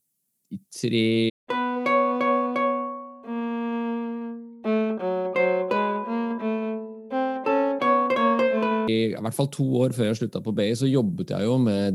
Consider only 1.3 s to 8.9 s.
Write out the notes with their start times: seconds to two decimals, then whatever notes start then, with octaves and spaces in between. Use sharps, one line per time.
1.50 B3 B4
1.86 C#5
2.21 C#5
2.56 C#5
3.26 A#3
4.65 A3
5.01 F#3
5.36 F#3 C5
5.71 G#3 B4
6.06 A#3
6.41 A3
7.11 C4
7.46 C#4 A4
7.81 B3 C#5
8.10 C5
8.16 A#3 C#5
8.39 C5
8.51 A3
8.62 B4